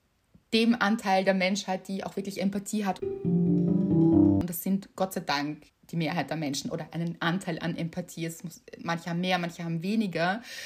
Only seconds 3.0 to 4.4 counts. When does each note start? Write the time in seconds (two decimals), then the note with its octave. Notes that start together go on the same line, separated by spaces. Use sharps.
3.02 G4
3.24 F3
3.46 D3
3.68 G3
3.90 E3
4.12 G2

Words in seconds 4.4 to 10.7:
Und das sind Gott sei Dank die Mehrheit der Menschen oder einen Anteil an Empathie. Es muss, manche haben mehr, manche haben weniger.